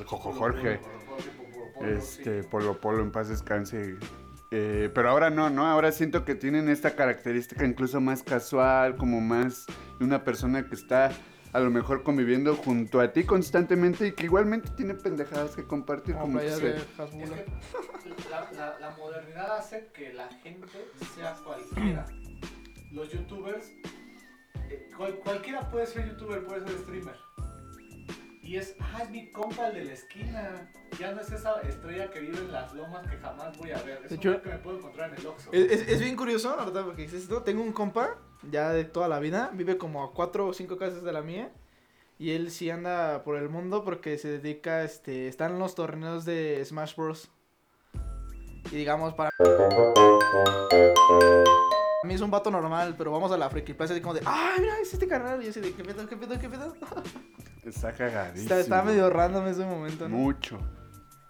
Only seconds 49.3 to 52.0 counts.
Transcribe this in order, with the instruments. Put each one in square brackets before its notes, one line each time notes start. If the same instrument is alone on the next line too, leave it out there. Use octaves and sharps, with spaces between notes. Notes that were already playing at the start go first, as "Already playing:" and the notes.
Already playing: [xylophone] G6
[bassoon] F2
[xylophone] D#6
[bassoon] G2
[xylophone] F5
[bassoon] A#2
[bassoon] G#2 [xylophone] C6
[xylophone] G6
[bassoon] G2
[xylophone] D#6
[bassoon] F2 [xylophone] F5
[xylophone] C6
[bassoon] F2
[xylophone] G6
C6
D#5